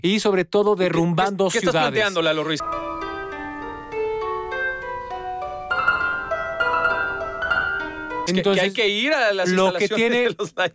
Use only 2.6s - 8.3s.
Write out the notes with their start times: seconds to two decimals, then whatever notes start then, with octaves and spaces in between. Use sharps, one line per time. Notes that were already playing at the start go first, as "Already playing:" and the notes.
Already playing: E4 D#6
2.72 D5
3.01 G4
3.32 D4
3.62 A#4
3.92 A4
4.21 F#4
4.52 C5
4.82 B4
5.10 F#4
5.42 D5
5.70 C5 F6
5.78 E6
5.88 F6
6.00 G4
6.31 E5
6.60 B4 F6
6.73 E6
6.84 F6
6.90 G4
7.20 E5
7.42 F#6
7.51 G4 F6
7.80 D#4
8.10 B4